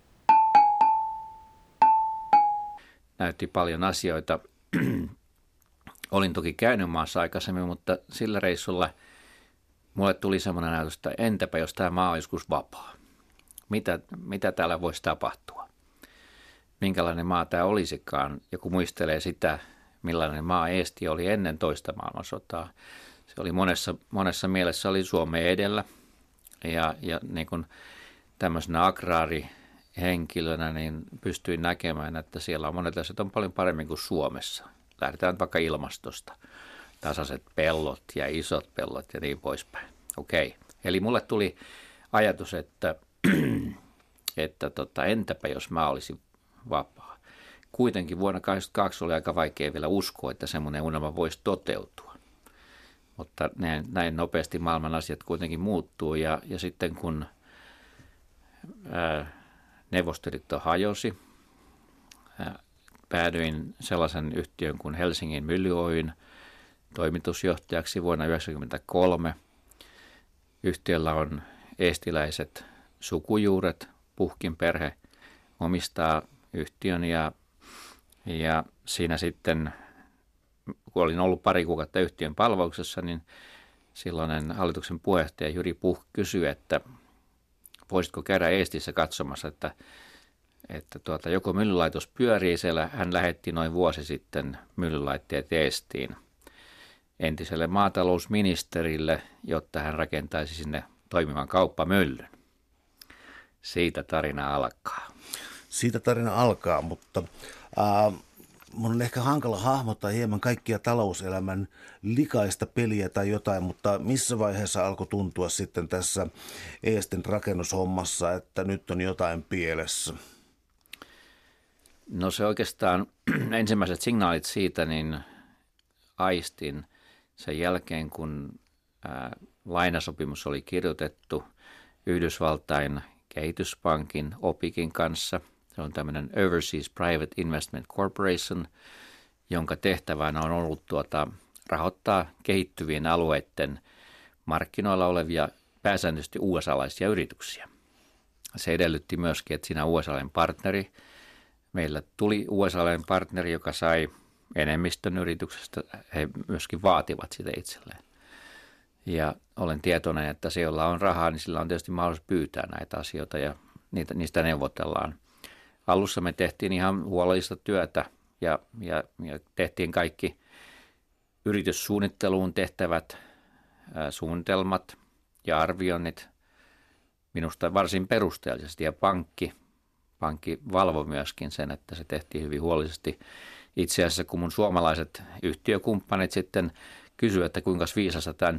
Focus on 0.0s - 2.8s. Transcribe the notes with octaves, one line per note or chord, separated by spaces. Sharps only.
A5
G#5
A5
A5
G#5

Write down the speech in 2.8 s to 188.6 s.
näytti paljon asioita. Olin toki käynyt maassa aikaisemmin, mutta sillä reissulla mulle tuli semmoinen ajatus, että entäpä jos tämä maa on joskus vapaa? Mitä, mitä täällä voisi tapahtua? Minkälainen maa tämä olisikaan. Joku muistelee sitä, millainen maa Eesti oli ennen toista maailmansotaa. Se oli monessa, monessa mielessä oli Suomen edellä ja, ja niin kuin tämmöisenä agraarihenkilönä niin pystyin näkemään, että siellä on monet asiat on paljon paremmin kuin Suomessa. Lähdetään vaikka ilmastosta. Tasaiset pellot ja isot pellot ja niin poispäin. Okei. Eli mulle tuli ajatus, että, että tota, entäpä jos mä olisin vapaa. Kuitenkin vuonna 1982 oli aika vaikea vielä uskoa, että semmoinen unelma voisi toteutua. Mutta näin, näin nopeasti maailman asiat kuitenkin muuttuu ja, ja sitten kun ää, Neuvostoliitto hajosi, ää, päädyin sellaisen yhtiön kuin Helsingin Mylly Oyn toimitusjohtajaksi vuonna 1993. Yhtiöllä on estiläiset sukujuuret, Puhkin perhe omistaa yhtiön ja, ja siinä sitten, kun olin ollut pari kuukautta yhtiön palveluksessa, niin silloinen hallituksen puheenjohtaja Jyri Puh kysyi, että voisitko käydä Eestissä katsomassa, että, että tuota, joko myllylaitos pyörii siellä. Hän lähetti noin vuosi sitten myllylaitteet Eestiin entiselle maatalousministerille, jotta hän rakentaisi sinne toimivan kauppamyllyn. Siitä tarina alkaa siitä tarina alkaa, mutta ää, mun on ehkä hankala hahmottaa hieman kaikkia talouselämän likaista peliä tai jotain, mutta missä vaiheessa alkoi tuntua sitten tässä Eestin rakennushommassa, että nyt on jotain pielessä? No se oikeastaan ensimmäiset signaalit siitä niin aistin sen jälkeen, kun ää, lainasopimus oli kirjoitettu Yhdysvaltain kehityspankin OPIKin kanssa– se on tämmöinen Overseas Private Investment Corporation, jonka tehtävänä on ollut tuota, rahoittaa kehittyvien alueiden markkinoilla olevia pääsääntöisesti USA-laisia yrityksiä. Se edellytti myöskin, että siinä usa partneri, meillä tuli usa partneri, joka sai enemmistön yrityksestä, he myöskin vaativat sitä itselleen. Ja olen tietoinen, että se, jolla on rahaa, niin sillä on tietysti mahdollisuus pyytää näitä asioita ja niitä, niistä neuvotellaan– Alussa me tehtiin ihan huolellista työtä ja, ja, ja tehtiin kaikki yrityssuunnitteluun tehtävät suunnitelmat ja arvioinnit minusta varsin perusteellisesti ja pankki, pankki valvoi myöskin sen, että se tehtiin hyvin huolellisesti. Itse asiassa kun mun suomalaiset yhtiökumppanit sitten kysyivät, että kuinka viisasta tämä